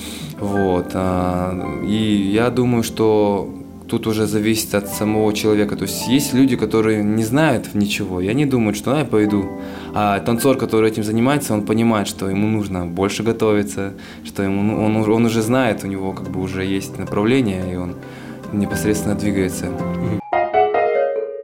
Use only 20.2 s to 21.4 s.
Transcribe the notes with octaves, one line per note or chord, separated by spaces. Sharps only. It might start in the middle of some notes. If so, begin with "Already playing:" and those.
Already playing: G#5
F4 D#5 F5
G#4 E5 F#5
A#4 D#5 F5
C#5
A4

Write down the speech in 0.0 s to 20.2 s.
Вот. И я думаю, что тут уже зависит от самого человека. То есть есть люди, которые не знают ничего, и они думают, что «а, я пойду. А танцор, который этим занимается, он понимает, что ему нужно больше готовиться, что ему, ну, он, он уже знает, у него как бы уже есть направление, и он непосредственно двигается.